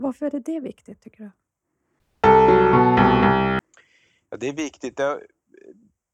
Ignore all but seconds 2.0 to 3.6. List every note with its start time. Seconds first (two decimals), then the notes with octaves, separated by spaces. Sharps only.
2.24 C2 A4
2.48 F#3
2.73 B2
2.97 C2
3.23 C2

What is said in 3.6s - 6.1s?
Ja, det är viktigt. Det har,